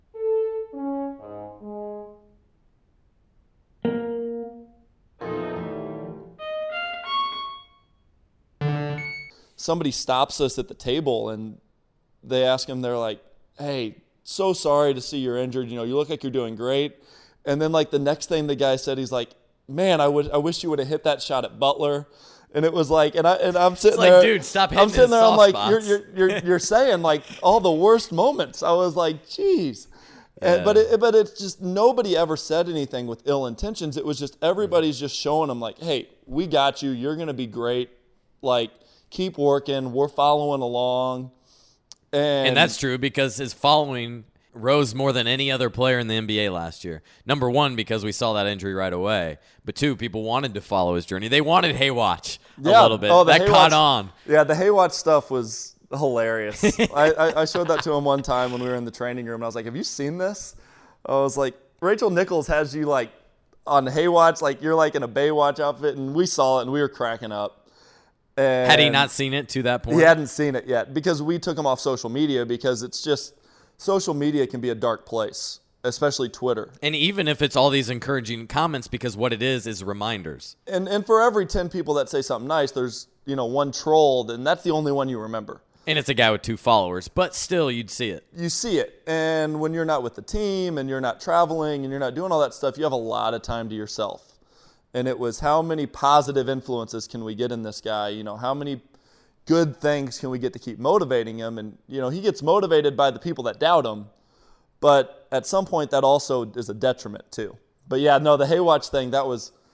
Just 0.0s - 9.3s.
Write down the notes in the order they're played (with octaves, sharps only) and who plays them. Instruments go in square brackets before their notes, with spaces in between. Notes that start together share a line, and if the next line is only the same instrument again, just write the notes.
[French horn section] A4
C#4
G#2
G#3
[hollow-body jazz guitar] A#3
[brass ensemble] E2 [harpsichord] A#2 [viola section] F3 D#4 A4
[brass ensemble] D#3 F#3 A3 [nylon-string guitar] E3 [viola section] G3
[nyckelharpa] D#5
F5
C#6
[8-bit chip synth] D3
C#7